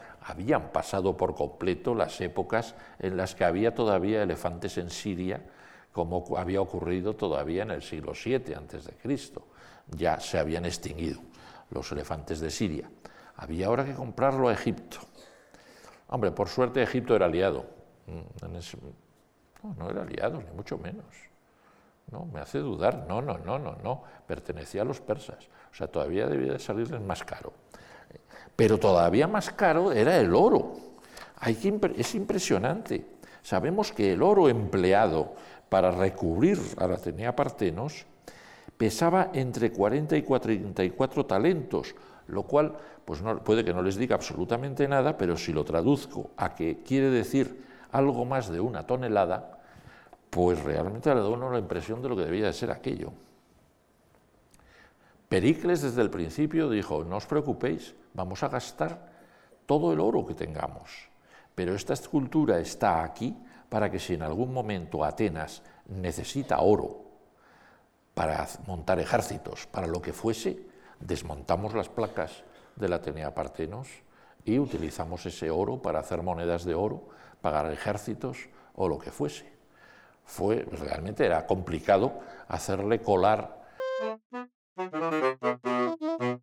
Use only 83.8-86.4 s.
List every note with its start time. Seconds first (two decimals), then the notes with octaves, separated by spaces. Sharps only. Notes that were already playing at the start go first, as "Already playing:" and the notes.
Already playing: C5
84.01 A3
84.34 B3
84.78 F#3
84.93 D#3
84.99 E3 B4
85.10 D#3
85.21 C3 C5
85.43 B2 A4
85.65 B2 G4
85.77 F#4
85.87 E4
86.00 D#4
86.08 E4
86.20 B2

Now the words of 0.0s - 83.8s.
Habían pasado por completo las épocas en las que había todavía elefantes en Siria, como había ocurrido todavía en el siglo VII antes de Cristo. Ya se habían extinguido los elefantes de Siria. Había ahora que comprarlo a Egipto. Hombre, por suerte Egipto era aliado. Mm, no, no era aliado, ni mucho menos. No, me hace dudar. No, no, no, no, no. Pertenecía a los persas. O sea, todavía debía de salirles más caro. Pero todavía más caro era el oro. Hay que, es impresionante. Sabemos que el oro empleado para recubrir a la Atenea Partenos pesaba entre 40 y 44 talentos, lo cual pues no, puede que no les diga absolutamente nada, pero si lo traduzco a que quiere decir algo más de una tonelada, pues realmente le da uno la impresión de lo que debía de ser aquello. Pericles desde el principio dijo, no os preocupéis, vamos a gastar todo el oro que tengamos, pero esta escultura está aquí para que si en algún momento Atenas necesita oro para montar ejércitos, para lo que fuese, desmontamos las placas de la Atenea Partenos y utilizamos ese oro para hacer monedas de oro, pagar ejércitos o lo que fuese fue, realmente era complicado hacerle colar